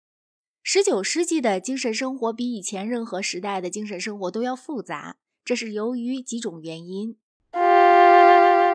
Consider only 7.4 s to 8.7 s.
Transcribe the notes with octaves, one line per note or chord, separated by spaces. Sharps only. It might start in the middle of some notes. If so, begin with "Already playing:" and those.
F4 G4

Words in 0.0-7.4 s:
十九世纪的精神生活比以前任何时代的精神生活都要复杂，这是由于几种原因。